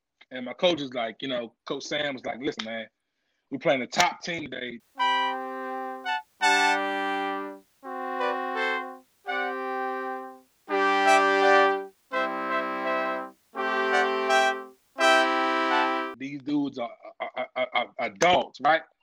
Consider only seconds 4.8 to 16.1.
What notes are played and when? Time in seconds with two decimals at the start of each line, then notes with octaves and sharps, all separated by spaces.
4.98 C4 G4 G5 B5
6.05 F#5 A5
6.41 G3 D4 G4 F#5 A5
7.84 C4 F#4
8.20 B4 D5
8.56 A4 C5
9.27 C4 G4 D5 F#5
10.70 G3 D4 G4
11.06 E5 G5
11.42 D5 F#5
12.13 G3 C4 E4 C5 E5
12.48 C5 E5
12.84 C5 E5
13.56 A3 C4 G4
13.92 D5 F#5
14.28 E5 G5
14.99 C4 E4 G4 E5 G5
15.70 F#5 A5